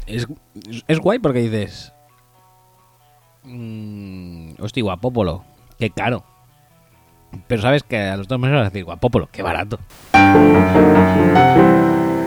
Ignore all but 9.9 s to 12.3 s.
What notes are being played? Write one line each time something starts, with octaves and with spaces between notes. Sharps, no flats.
G2 G5
D3 F3 A3
F#2
D3 F#3 A#3 D#4
F#2
D3 F3
C3 F#5
E3 G3 C4